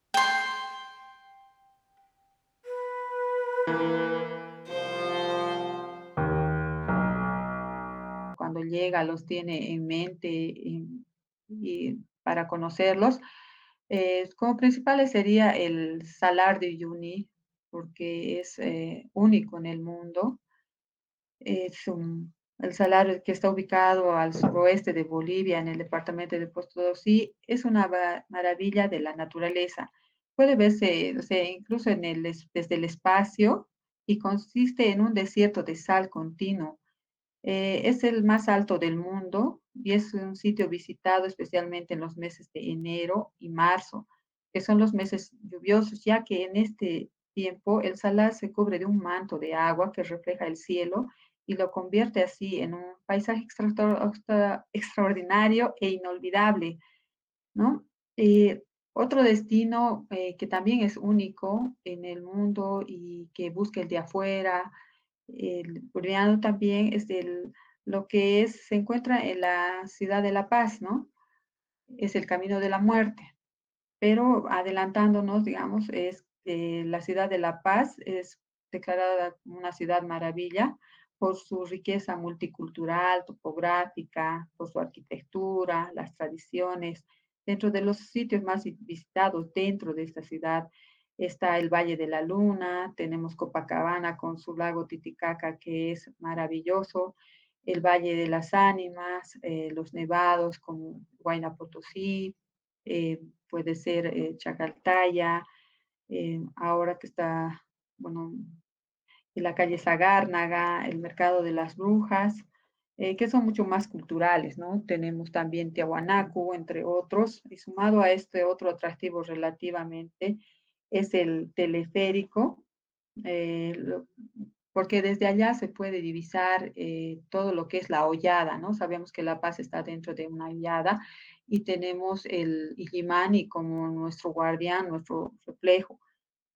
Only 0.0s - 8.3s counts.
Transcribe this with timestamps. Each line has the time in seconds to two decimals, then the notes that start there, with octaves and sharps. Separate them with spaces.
0.14 G5 C6
2.65 B4
3.67 E3 A#3
4.68 C2 F3 C5
6.17 D#2
6.88 B1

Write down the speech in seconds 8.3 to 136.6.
cuando llega los tiene en mente y, para conocerlos, eh, como principales sería el Salar de Uyuni, porque es único en el mundo. Es el salar que está ubicado al suroeste de Bolivia, en el departamento de Potosí, es una maravilla de la naturaleza puede verse, o sea, incluso en el, desde el espacio y consiste en un desierto de sal continuo. Eh, es el más alto del mundo y es un sitio visitado especialmente en los meses de enero y marzo, que son los meses lluviosos, ya que en este tiempo el salar se cubre de un manto de agua que refleja el cielo y lo convierte así en un paisaje extraordinario e inolvidable, ¿no? Eh, otro destino eh, que también es único en el mundo y que busca el de afuera, el también es el, lo que es, se encuentra en la ciudad de La Paz, ¿no? Es el camino de la muerte. pero adelantándonos, digamos, es que la ciudad de La Paz es declarada una ciudad maravilla por su riqueza multicultural, topográfica, por su arquitectura, las tradiciones. Dentro de los sitios más visitados dentro de esta ciudad está el Valle de la Luna, tenemos Copacabana con su lago Titicaca que es maravilloso, el Valle de las Ánimas, eh, los nevados como Huayna Potosí, eh, puede ser eh, Chacaltaya, ahora que está, bueno, en la calle Zagárnaga, el Mercado de las Brujas, que son mucho más culturales, ¿no? Tenemos también Tiahuanacu, entre otros, y sumado a este otro atractivo relativamente, es el teleférico, eh, porque desde allá se puede divisar eh, todo lo que es la hollada, ¿no? Sabemos que La Paz está dentro de una hollada y tenemos el Illimani como nuestro guardián, nuestro reflejo.